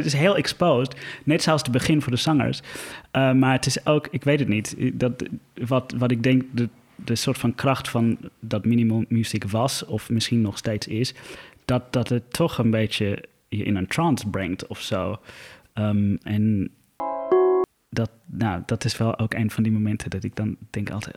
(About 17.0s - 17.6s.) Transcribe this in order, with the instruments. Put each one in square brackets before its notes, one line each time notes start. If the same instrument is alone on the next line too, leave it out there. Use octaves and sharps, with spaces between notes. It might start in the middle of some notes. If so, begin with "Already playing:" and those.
Already playing: [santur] C#4 E4 C5
[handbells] F#4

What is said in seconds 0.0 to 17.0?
Het is heel exposed. Net zoals het begin voor de zangers. Uh, maar het is ook, ik weet het niet, dat, wat, wat ik denk de, de soort van kracht van dat minimal music was, of misschien nog steeds is, dat, dat het toch een beetje je in een trance brengt of zo. Um, en